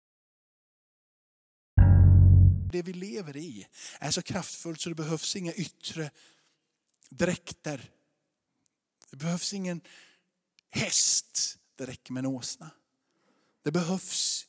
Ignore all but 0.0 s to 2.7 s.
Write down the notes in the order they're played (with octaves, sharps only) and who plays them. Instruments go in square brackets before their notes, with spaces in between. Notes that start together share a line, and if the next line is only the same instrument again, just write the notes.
[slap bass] F#1 D2